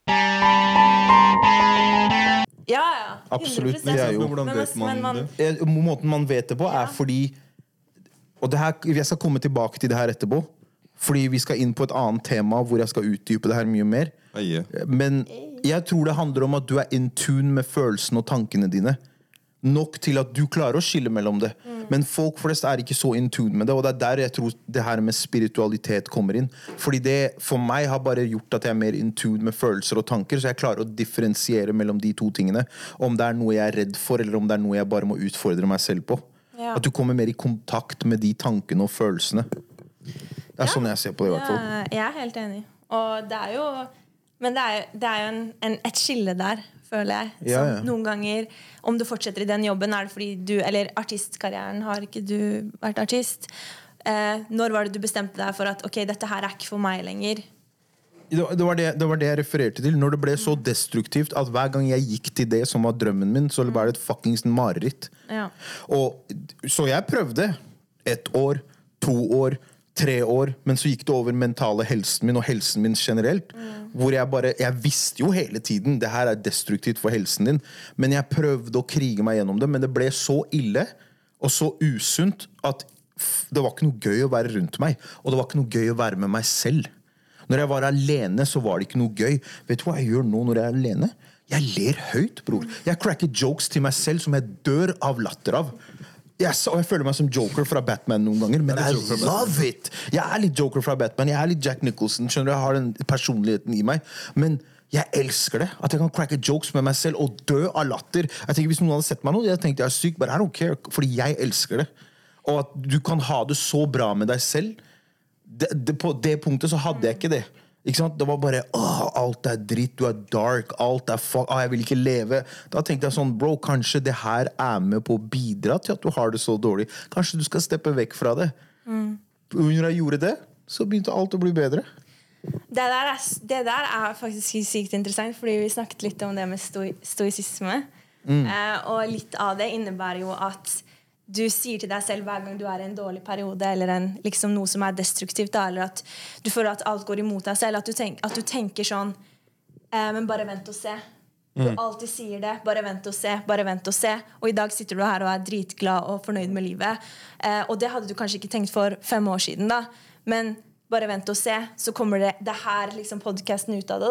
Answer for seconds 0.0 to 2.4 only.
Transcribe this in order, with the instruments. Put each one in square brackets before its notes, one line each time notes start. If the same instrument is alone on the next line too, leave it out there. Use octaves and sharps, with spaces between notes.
[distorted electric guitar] G3 [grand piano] G#5 A#5
[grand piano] A5 B5
A5 B5
A#5 C6
A#5
[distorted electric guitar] G#3 [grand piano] A5 B5
[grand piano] A5 B5
A5 B5
G#5 A#5
[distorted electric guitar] A3 [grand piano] G5 A5
[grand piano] G5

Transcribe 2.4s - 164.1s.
Ja, ja. 100%. det er jo- Men hvordan vet man det? Eh, Måten man vet det på, er Ja. fordi Og det her, Jeg skal komme tilbake til det her etterpå. Fordi vi skal inn på et annet tema hvor jeg skal utdype det her mye mer. Eie. Men jeg tror det handler om at du er in tune med følelsene og tankene dine. Nok til at du klarer å skille mellom det. Men folk flest er ikke så in tune med det, og det er der jeg tror det her med spiritualitet kommer inn. Fordi det for meg har bare gjort at jeg er mer in tune med følelser og tanker, så jeg klarer å differensiere mellom de to tingene. Om det er noe jeg er redd for, eller om det er noe jeg bare må utfordre meg selv på. Ja. At du kommer mer i kontakt med de tankene og følelsene. Det er sånn jeg ser på det, i hvert fall. Ja, jeg er helt enig. Og det er jo Men det er, jo- det er jo en, en, et skille der, føler jeg. Ja, Som ja. Noen ganger, om du fortsetter i den jobben, er det fordi du Eller artistkarrieren, har ikke du vært artist? Eh, når var det du bestemte deg for at ok, dette her er ikke for meg lenger? Det var det, var det, det var det jeg refererte til. Når det ble så destruktivt at hver gang jeg gikk til det som var drømmen min, så var det et fuckings mareritt. Ja. Og, så jeg prøvde. Ett år, to år, tre år, men så gikk det over mentale helsen min og helsen min generelt. Hvor jeg bare Jeg visste jo hele tiden det her er destruktivt for helsen din, men jeg prøvde å krige meg gjennom det, men det ble så ille og så usunt at det var ikke noe gøy å være rundt meg, og det var ikke noe gøy å være med meg selv. Når jeg var alene, så var det ikke noe gøy. Vet du hva jeg gjør nå når jeg er alene? Jeg ler høyt, bror. Jeg cracker jokes til meg selv som jeg dør av latter av. Sa- og jeg føler meg som Joker fra Batman noen ganger, men I love it! Jeg er litt Joker fra Batman, jeg er litt Jack Nicholson. skjønner du? Jeg har den personligheten i meg. Men jeg elsker det. At jeg kan cracke jokes med meg selv og dø av latter. Jeg tenker Hvis noen hadde sett meg nå, jeg tenkte jeg er syk, but I don't care, fordi jeg elsker det. Og at du kan ha det så bra med deg selv. Det, det, på det punktet så hadde jeg ikke det. Ikke sant? Det var bare åh, alt er dritt, du er dark, alt er fuck, Åh, jeg vil ikke leve. Da tenkte jeg sånn, bro, kanskje det her er med på å bidra til at du har det så dårlig. Kanskje du skal steppe vekk fra det. Når jeg gjorde det, så begynte alt å bli bedre. Det der, er, det der er faktisk sykt interessant, fordi vi snakket litt om det med stoi, stoisisme. Eh, og litt av det innebærer jo at du sier til deg selv hver gang du er i en dårlig periode, eller en, liksom noe som er destruktivt, da, eller at du føler at alt går imot deg selv, at du, tenk, at du tenker sånn eh, Men bare vent og se. Du alltid sier det. Bare vent og se. bare vent Og se Og i dag sitter du her og er dritglad og fornøyd med livet. Eh, og det hadde du kanskje ikke tenkt for fem år siden, da. Men bare vent og se, så kommer det, det her liksom podkasten ut av det.